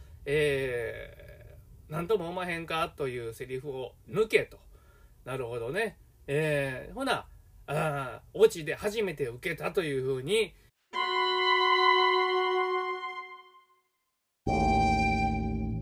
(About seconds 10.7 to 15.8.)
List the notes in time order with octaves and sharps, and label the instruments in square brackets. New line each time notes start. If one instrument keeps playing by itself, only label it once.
[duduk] F#4 [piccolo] B5 [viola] C6
[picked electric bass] A1 D#2 [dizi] G5